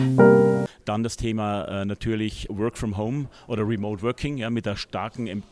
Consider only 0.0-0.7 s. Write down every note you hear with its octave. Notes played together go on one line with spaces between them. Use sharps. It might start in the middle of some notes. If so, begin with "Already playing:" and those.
Already playing: C3
G3 A#4